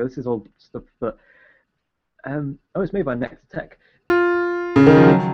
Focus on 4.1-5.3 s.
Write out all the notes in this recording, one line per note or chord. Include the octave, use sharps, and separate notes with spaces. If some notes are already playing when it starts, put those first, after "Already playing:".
Already playing: F4
C#3
D#3
F3
F#3